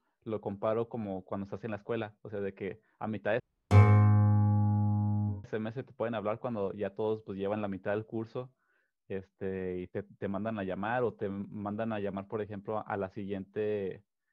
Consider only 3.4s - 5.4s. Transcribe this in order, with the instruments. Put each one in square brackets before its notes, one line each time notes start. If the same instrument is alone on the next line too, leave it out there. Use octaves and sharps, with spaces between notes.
[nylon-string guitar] G#2 C4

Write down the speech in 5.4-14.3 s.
semestre te pueden hablar cuando ya todos pues llevan la mitad del curso, este, y te, te mandan a llamar o te mandan a llamar, por ejemplo, a la siguiente,